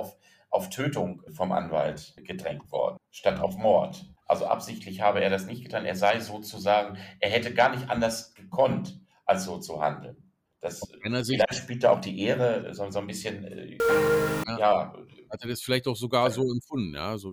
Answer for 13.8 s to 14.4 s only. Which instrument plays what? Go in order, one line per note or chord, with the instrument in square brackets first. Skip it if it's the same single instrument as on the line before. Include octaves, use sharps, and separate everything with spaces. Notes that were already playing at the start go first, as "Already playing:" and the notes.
Already playing: [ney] A#4
[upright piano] F1 F2 D#3 G#3 C4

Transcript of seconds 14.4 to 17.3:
Ja. ja, Hat er das vielleicht auch sogar so empfunden, ja, so